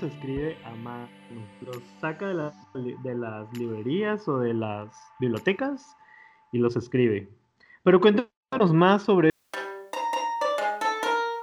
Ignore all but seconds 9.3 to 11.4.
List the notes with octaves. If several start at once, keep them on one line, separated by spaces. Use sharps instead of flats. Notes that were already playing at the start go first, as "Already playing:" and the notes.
G3
A#5
A#5
D5
G#3
A4
A#4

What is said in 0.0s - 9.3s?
escribe a mano. Los saca de, de las librerías o de las bibliotecas y los escribe. Pero cuéntanos más sobre